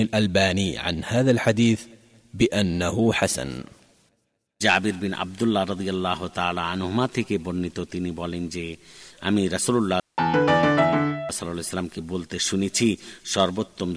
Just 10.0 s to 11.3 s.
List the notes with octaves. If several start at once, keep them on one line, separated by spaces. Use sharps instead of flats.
E2 A5
D3 B4
E2 D5
D3 D5
E2 E5
D3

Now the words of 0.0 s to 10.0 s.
الألباني عن هذا الحديث بأنه حسن জাবির বিন আবদুল্লাহ রদিয়াল্লাহ তালা আনহুমা থেকে বর্ণিত তিনি বলেন যে আমি রাসুল্লাহ